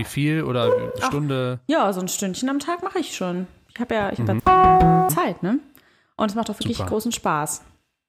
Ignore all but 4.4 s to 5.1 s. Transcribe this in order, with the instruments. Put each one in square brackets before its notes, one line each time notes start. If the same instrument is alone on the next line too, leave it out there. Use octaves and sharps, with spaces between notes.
[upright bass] E3 [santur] F#4
[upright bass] E3
E3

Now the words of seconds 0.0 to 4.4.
wie viel? Oder Ach. Stunde? Ja, so ein Stündchen am Tag mache ich schon. Ich habe ja, ich hab ja Mhm.